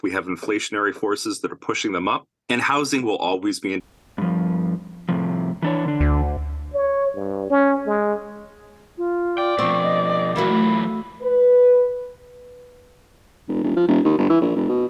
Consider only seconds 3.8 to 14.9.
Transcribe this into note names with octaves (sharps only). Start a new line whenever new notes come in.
G2 F3
A2 C3 F3
E3 D4 C#5
D3 D4
D2
C#5
G2
C#4
G#3
F4
D5 G5
B2 F3 C4 C#6
D#5
D#5
E3 F#3 A3 A#3 F#4 B5
B4
F1
E1
F3
E1
D#2
G1
E3
A#1
F1
B2